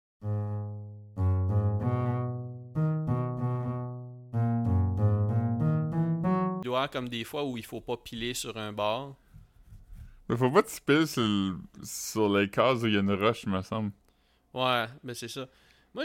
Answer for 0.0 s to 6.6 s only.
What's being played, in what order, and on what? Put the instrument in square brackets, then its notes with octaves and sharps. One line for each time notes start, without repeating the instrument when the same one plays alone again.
[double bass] G#2
F#2
G#2
B2
D#3
B2
B2
A#2
F#2
G#2
A#2
D#3
E3
F#3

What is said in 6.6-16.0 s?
doit avoir comme des fois où il faut pas piler sur un bord. Mais faut pas te piler sur, sur les cases où il y a une roche, me semble. Ouais, mais c'est ça. Moi,